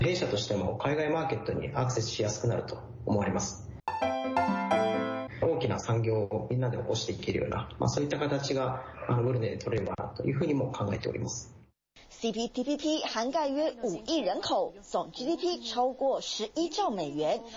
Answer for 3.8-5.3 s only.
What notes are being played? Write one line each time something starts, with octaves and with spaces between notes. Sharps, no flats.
A5
C4 E5 G5
C4
F5 A5
G3
A2 E5 G5
C4